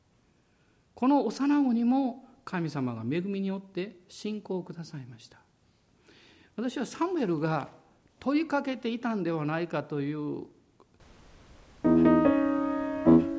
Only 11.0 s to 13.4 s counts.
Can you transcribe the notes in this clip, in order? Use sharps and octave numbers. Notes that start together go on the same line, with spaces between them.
E2 D#4
D#4
C#4
E2 C#4 E4